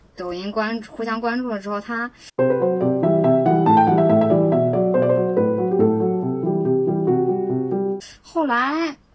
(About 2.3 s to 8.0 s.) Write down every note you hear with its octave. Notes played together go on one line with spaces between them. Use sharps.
C3 C5
B4
F#3 C5
C3 D5
E3 G3 E5
C3 E5
E3 G3 F#5
A2 A5
G5
E3 G3 F#5
E5
A2 E5
E5
E3 G3 D5
B2 E5
F#3 D5
B2 C5
D5
C5
F#3
A2 B4
F#3
G4
A2 A4
F#3
C3
E3 G3
C3 G4
E3 G3
C3 F#4
G3
C3
G3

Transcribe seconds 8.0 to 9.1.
后来。